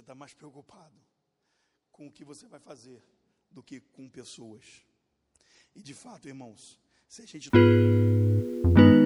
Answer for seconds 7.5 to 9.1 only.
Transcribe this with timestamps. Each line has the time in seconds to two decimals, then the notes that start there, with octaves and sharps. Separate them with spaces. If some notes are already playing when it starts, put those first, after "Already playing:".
7.53 G#2 B3 F4 G#4 B4
8.64 F2
8.76 G2 D#3 G#3 B3 D#4 B4